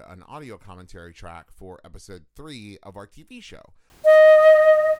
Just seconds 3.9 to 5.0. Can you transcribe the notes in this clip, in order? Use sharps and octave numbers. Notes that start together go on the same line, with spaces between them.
D#5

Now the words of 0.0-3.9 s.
an audio commentary track for episode three of our TV show.